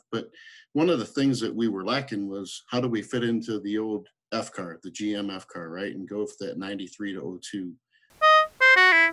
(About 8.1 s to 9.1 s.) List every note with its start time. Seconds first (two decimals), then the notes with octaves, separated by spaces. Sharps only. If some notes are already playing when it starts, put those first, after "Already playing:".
8.22 D#5
8.61 C5
8.76 F#4
8.92 E4